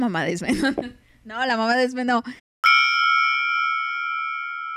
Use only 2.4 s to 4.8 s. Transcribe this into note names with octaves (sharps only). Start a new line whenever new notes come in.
E6 F6 C#7 D7